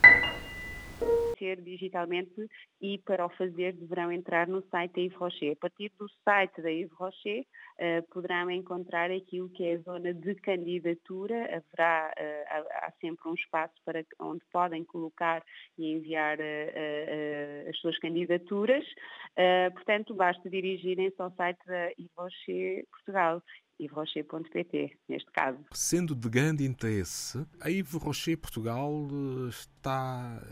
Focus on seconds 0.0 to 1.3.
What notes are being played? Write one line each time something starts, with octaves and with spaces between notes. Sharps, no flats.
B6
F7
A#4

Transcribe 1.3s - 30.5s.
ser digitalmente e para o fazer deverão entrar no site da Yves Rocher. A partir do site da Yves Rocher uh, poderão encontrar aquilo que é a zona de candidatura. Haverá uh, há sempre um espaço para onde podem colocar e enviar uh, as suas candidaturas. Portanto, basta dirigirem-se ao site da Yves Rocher Portugal yvesrocher.pt, neste caso. Sendo de grande interesse, a Yves Rocher Portugal eh, está